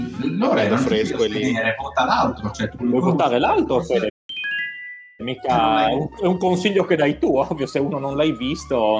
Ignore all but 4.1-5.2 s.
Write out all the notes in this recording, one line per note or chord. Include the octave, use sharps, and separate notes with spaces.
G7
D#7
G#6
F7
B6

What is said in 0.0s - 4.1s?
no, è fresco e lì. Vota l'altro, cioè tu votare l'altro, Fede?